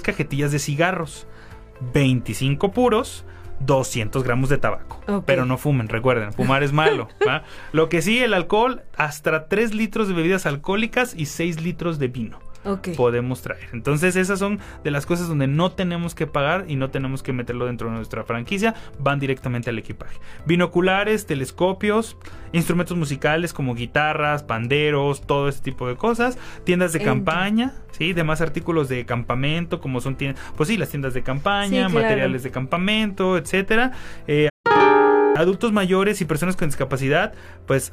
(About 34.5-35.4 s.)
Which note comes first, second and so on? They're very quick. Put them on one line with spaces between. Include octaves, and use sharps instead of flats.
A#4 G#4 D4 G4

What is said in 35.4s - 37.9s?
adultos mayores y personas con discapacidad, pues